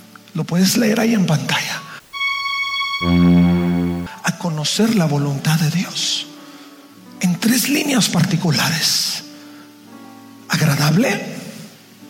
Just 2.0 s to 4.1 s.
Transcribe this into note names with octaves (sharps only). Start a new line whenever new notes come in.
C#6
F2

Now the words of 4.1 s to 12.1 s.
a conocer la voluntad de Dios en tres líneas particulares. Agradable,